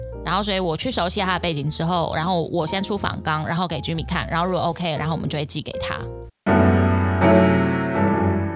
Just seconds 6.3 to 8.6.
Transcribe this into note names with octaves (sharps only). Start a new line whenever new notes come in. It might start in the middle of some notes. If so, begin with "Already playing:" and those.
F#2 A2 G3 B3 E4 A4
C3 F#3 A3 E4
G2 E3 G3 D4 A4
F#2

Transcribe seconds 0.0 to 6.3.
然后，所以我去熟悉他的背景之后，然后我先出访纲，然后给 Jimmy 看，然后如果 OK，然后我们就会寄给他。